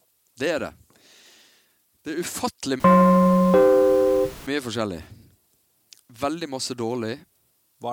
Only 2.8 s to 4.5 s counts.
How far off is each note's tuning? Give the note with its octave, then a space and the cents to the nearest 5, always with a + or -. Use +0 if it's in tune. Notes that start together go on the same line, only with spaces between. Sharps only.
F#3 +0 C#5 -40 C6 +0
D#4 -30 G4 +0 C5 -25